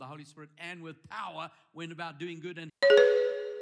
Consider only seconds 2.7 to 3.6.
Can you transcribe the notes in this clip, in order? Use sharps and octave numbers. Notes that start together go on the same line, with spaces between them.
C#5
G#4
B4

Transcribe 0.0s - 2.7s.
the Holy Spirit and with power, went about doing good and